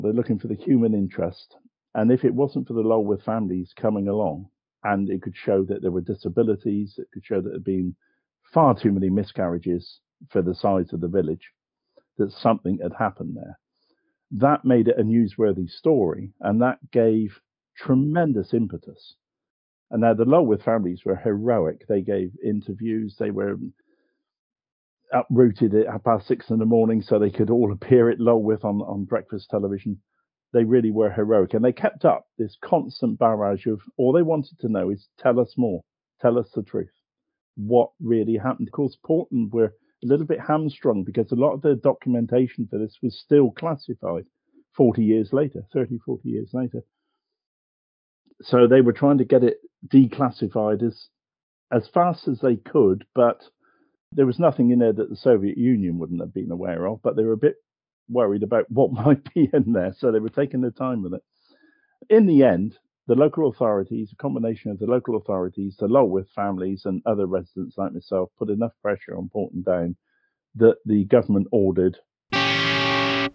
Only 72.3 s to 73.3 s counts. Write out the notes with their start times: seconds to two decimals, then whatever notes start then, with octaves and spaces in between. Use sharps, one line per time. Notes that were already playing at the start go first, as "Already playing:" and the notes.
72.33 C#4 G4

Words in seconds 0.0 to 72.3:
They're looking for the human interest. And if it wasn't for the Lulworth families coming along and it could show that there were disabilities, it could show that there had been far too many miscarriages for the size of the village, that something had happened there. That made it a newsworthy story and that gave tremendous impetus. And now the Lulworth families were heroic. They gave interviews, they were uprooted at past six in the morning so they could all appear at Lulworth on, on breakfast television. They really were heroic and they kept up this constant barrage of all they wanted to know is tell us more, tell us the truth. What really happened? Of course, Porton were a little bit hamstrung because a lot of the documentation for this was still classified 40 years later, 30, 40 years later. So they were trying to get it declassified as as fast as they could, but there was nothing in there that the Soviet Union wouldn't have been aware of, but they were a bit worried about what might be in there, so they were taking their time with it. In the end, the local authorities, a combination of the local authorities, the Lulworth families, and other residents like myself, put enough pressure on Porton Down that the government ordered